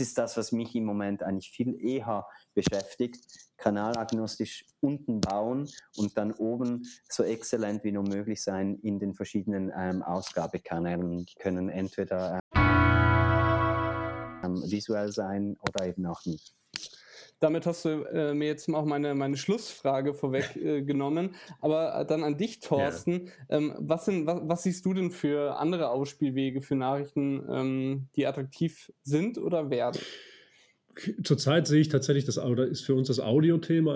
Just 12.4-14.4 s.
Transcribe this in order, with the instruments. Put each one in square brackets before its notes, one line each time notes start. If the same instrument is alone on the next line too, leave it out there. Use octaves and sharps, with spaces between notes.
[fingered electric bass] F1 A#2 D4 [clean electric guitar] B3 C#4 [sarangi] E4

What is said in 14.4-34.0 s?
ähm, visuell sein oder eben auch nicht damit hast du äh, mir jetzt auch meine, meine Schlussfrage vorweggenommen. Äh, Aber äh, dann an dich, Thorsten. Ja. Ähm, was, sind, was, was, siehst du denn für andere Ausspielwege für Nachrichten, ähm, die attraktiv sind oder werden? Zurzeit sehe ich tatsächlich, das oder ist für uns das Audio-Thema